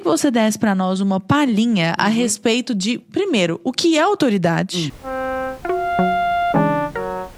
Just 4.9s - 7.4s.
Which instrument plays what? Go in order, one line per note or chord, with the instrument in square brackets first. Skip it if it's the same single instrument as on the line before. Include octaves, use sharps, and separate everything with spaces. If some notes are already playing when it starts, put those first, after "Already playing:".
[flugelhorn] C4
[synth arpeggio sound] F4 F#4 [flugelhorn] F5
[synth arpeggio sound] F#3
[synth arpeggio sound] C#3 E3 G#3 [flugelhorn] D4
[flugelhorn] F#3 [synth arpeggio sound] A#4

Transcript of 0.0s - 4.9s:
que você desse pra nós uma palhinha Uhum. a respeito de, primeiro, o que é autoridade?